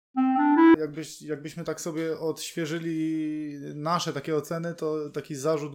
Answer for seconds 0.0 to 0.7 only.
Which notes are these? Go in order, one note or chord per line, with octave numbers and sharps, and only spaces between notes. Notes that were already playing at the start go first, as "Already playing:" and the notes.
C4
D4
E4